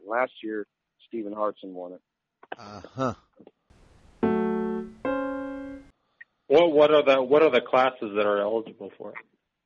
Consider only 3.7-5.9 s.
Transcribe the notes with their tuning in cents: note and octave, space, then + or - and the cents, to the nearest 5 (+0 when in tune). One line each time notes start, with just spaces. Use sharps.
F#3 +0 A3 +0
C#4 +0 C5 +0